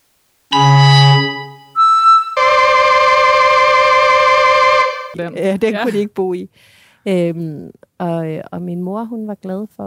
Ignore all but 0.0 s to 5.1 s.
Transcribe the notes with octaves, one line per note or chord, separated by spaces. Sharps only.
C#3 G#4 B5
E6
C5 D5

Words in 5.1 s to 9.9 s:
den? Ja, den Ja. kunne de ikke bo i. Øhm, og, øh, og min mor, hun var glad for